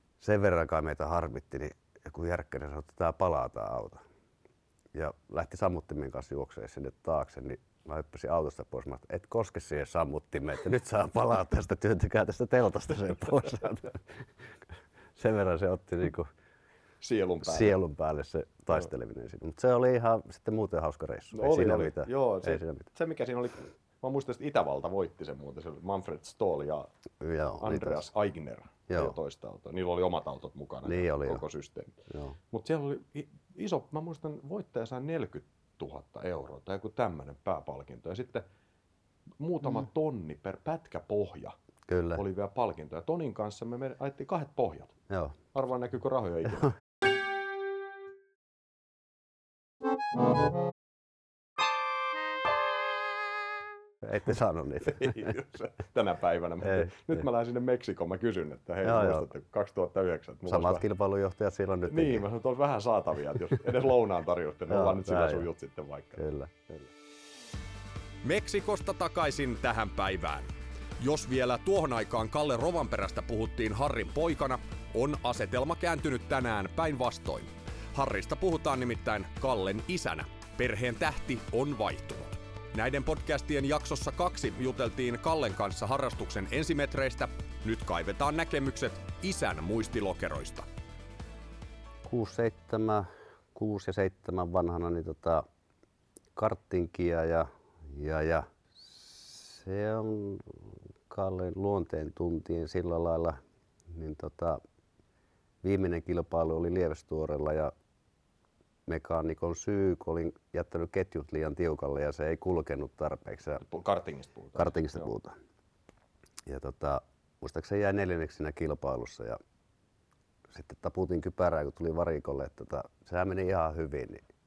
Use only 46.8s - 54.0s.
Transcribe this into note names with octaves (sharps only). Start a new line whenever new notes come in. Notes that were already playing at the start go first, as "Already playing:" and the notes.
G4 G6 G#6 C#7 F7
C4 C#4 A4 C5
G#5
B2 D3 E3 G#3 A#3 B3
E2 B2 D3 B4 G#5
C#3 F3
C5 A5 C6 D6 D#6
D#4
G#4 D5 A5 C6 D6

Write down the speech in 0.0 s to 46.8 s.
sen verran kai meitä harmitti, niin joku järkkäinen sanoi, että tämä palaa tämä auto. Ja lähti sammuttimen kanssa juokseen sinne taakse, niin mä hyppäsin autosta pois. Mä et koske siihen sammuttimeen, että nyt saa palaa tästä, työntäkää tästä teltasta sen pois. sen verran se otti niinku sielun päälle. sielun päälle se taisteleminen siinä. Mutta se oli ihan sitten muuten hauska reissu. No, ei oli, siinä oli. Mitään. Joo, se, ei siinä mitään. se mikä siinä oli, mä muistan, että Itävalta voitti sen muuten, se oli Manfred Stoll ja Joo, Andreas Aigner Joo. toista autoa. Niillä oli omat autot mukana, niin oli koko jo. systeemi. Mutta siellä oli iso, mä muistan, voittaja sai 40 000 euroa tai joku tämmöinen pääpalkinto. Ja sitten muutama mm. tonni per pätkäpohja Kyllä. oli vielä palkintoja. Tonin kanssa me ajettiin kahdet pohjat. Joo. Arvaan näkyykö rahoja ikinä.